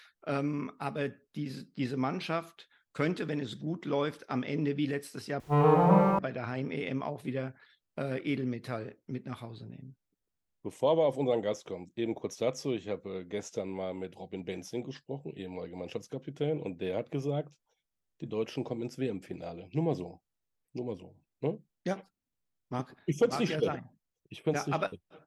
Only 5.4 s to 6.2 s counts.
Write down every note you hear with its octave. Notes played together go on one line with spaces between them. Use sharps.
D3
D#3
F3
G3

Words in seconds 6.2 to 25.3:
bei der Heim-EM auch wieder äh, Edelmetall mit nach Hause nehmen. Bevor wir auf unseren Gast kommen, eben kurz dazu. Ich habe äh, gestern mal mit Robin Benzing gesprochen, ehemaliger Mannschaftskapitän, und der hat gesagt, die Deutschen kommen ins WM-Finale. Nur mal so. Nur mal so. Ne? Ja, mag. Ich finde es nicht ja sein. Ich finde ja, nicht aber,